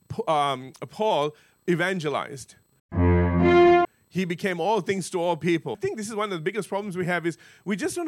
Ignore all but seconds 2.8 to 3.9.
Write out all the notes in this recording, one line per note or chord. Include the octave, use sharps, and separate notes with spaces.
F2
F4